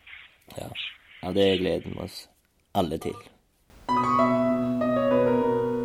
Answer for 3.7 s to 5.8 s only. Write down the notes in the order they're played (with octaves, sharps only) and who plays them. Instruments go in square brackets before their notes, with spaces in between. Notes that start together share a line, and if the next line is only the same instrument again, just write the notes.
[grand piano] B2 B5
D#6
C#6
B2 E5
B2
B2 D#5
C#5
B2 B4
A#4
B2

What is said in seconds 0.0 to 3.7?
Ja. ja, det gleder vi oss alle til.